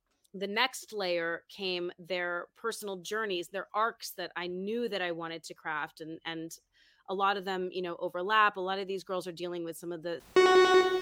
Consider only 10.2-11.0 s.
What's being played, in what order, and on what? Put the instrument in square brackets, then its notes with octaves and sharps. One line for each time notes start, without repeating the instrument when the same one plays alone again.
[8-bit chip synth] F#4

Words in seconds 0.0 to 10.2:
the next layer came their personal journeys, their arcs that I knew that I wanted to craft, and and a lot of them you know overlap. A lot of these girls are dealing with some of the